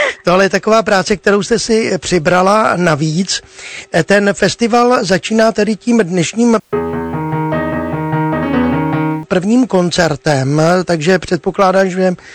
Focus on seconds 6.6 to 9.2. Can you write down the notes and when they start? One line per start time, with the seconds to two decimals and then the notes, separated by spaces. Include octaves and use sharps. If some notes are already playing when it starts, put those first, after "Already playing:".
6.73 E2 G#4
6.93 E2
7.13 D#3
7.32 D#3
7.52 E2 D#4
7.72 E2
7.92 D#3
8.12 D#3
8.32 E2 D#4
8.43 C#4
8.53 E2 B3
8.64 C#4
8.72 D#3
8.93 D#3